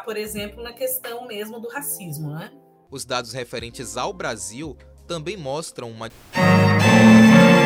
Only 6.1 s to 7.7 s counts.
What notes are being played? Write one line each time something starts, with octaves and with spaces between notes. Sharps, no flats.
G#2 D#3 F#3 A#5
A#2 F#3 A3 C4 A5
D3 F3 A#3 C#4